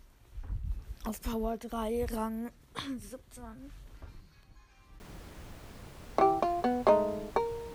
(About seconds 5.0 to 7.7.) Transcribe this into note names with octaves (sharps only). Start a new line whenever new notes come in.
E3 G4
F4
B3
G#3 A3 D#4
A#4